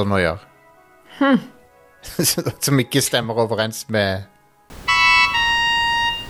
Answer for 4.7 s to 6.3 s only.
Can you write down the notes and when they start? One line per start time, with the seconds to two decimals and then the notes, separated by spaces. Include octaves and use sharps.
4.88 B5 C#6 E6
5.34 A#5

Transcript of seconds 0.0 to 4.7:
sånt å gjøre. Hm. som ikke stemmer overens med,